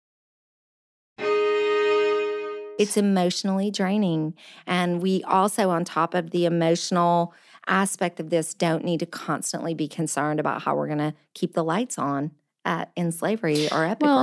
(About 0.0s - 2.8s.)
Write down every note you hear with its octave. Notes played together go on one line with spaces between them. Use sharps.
D#4 G#4 D#5